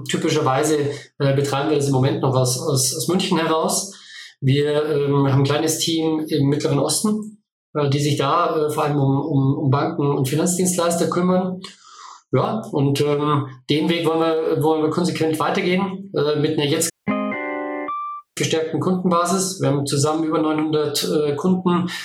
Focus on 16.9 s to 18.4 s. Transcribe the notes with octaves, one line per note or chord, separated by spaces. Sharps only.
G#3 C4 D#5
D4 F#4 G4 C5
D6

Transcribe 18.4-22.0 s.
gestärkten Kundenbasis. Wir haben zusammen über 900 äh, Kunden,